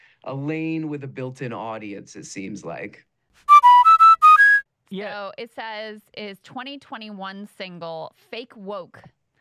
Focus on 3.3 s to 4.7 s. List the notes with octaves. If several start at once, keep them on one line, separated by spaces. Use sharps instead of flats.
D6
B5
E6
E6
D#6
G#6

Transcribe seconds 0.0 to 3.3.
a lane with a built-in audience it seems like